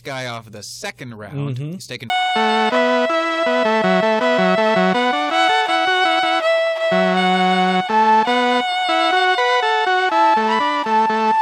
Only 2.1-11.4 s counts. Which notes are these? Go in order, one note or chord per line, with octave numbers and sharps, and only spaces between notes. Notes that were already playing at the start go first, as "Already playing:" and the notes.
Already playing: F#5
A3
B3 E5
E4
B3
A3
F#3
A3
B3 E5
F#3
A3
F#3
B3 F#5
D4
E4 F#5
A4
E4 F#5
F#4
E4
E4
E5
E5
F#3
F#5
A3 A5
B3 F#5
E4
F#4
B4
A4
F#4
E4 A5
A3
B5
D4
A3 A5
A3